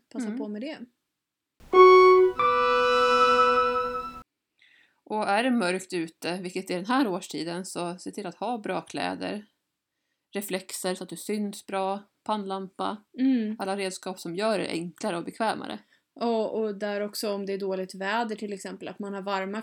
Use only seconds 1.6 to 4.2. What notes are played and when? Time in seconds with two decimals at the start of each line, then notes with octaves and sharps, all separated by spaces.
1.73 F#4 B4 C#6
2.39 B3 B4 D6 E6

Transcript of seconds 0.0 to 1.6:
Passa Mm. på med det.